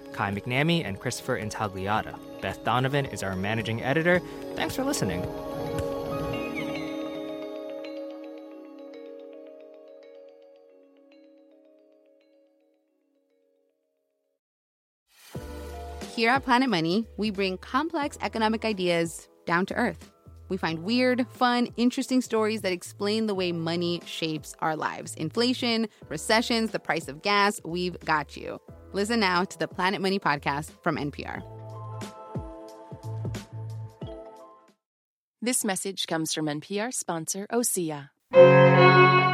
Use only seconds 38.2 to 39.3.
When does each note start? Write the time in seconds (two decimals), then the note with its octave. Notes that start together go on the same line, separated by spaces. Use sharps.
38.33 C#3 F#3 C5
38.77 F#4